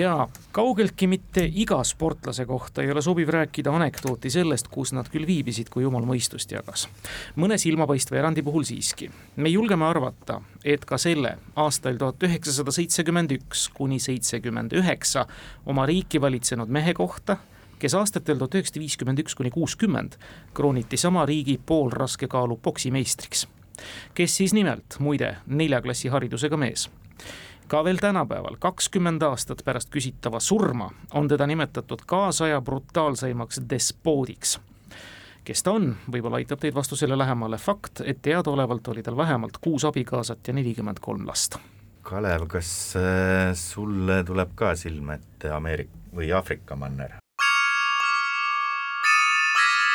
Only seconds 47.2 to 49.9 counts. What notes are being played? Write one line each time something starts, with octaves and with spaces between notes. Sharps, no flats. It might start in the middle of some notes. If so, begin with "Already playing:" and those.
C#6 D6 F6 G#6 C#7 F7
D6 F6
D#6 A6 C#7 D#7 E7
D6 E6 F6 G#6 A#6 B6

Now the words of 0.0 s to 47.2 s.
jaa, kaugeltki mitte iga sportlase kohta ei ole sobiv rääkida anekdooti sellest, kus nad küll viibisid, kui jumal mõistust jagas. mõne silmapaistva erandi puhul siiski. me julgeme arvata, et ka selle aastail tuhat üheksasada üheksasada seitsekümmend üks kuni seitsekümmend üheksa oma riiki valitsenud mehe kohta, kes aastatel tuhat üheksasada viiskümmend üks kuni kuuskümmend krooniti sama riigi poolraskekaalu poksimeistriks. kes siis nimelt, muide, nelja klassi haridusega mees ka veel tänapäeval, kakskümmend aastat pärast küsitava surma, on teda nimetatud kaasaja brutaalseimaks despoodiks kes ta on, võib-olla aitab teid vastusele lähemale fakt, et teadaolevalt oli tal vähemalt kuus abikaasat ja nelikümmend kolm last Kalev, kas äh, sulle tuleb ka silme ette Ameerika või Aafrika manner?